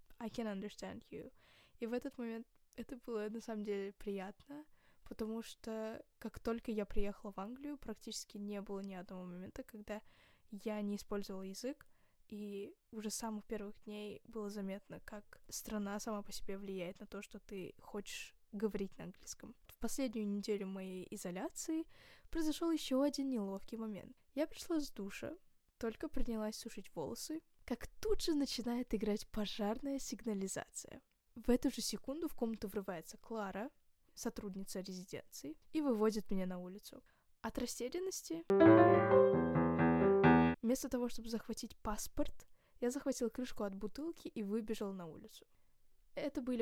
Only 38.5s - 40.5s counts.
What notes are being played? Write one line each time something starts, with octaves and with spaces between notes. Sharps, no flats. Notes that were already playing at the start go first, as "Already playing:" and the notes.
Already playing: G3
E4
A2
F4
G3
G4
G3 C5
E2
E2
E2
G3
E2